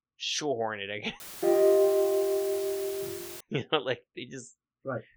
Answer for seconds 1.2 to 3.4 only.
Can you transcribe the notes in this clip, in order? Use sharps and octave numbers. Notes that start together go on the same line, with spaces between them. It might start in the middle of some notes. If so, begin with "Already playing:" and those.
F4 G4 D#5